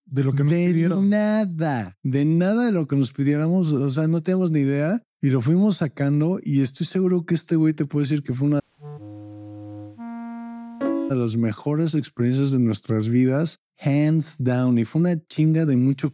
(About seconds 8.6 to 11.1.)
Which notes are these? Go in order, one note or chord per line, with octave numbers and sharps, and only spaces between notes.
D3
G#2
A#3
C#4 E4